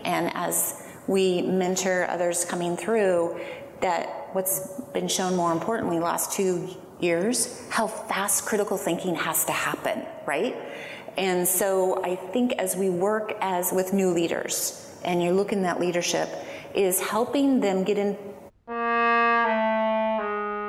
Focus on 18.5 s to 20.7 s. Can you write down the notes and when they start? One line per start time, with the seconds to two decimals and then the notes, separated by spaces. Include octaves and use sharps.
18.70 A#3
19.45 A3
20.19 G#3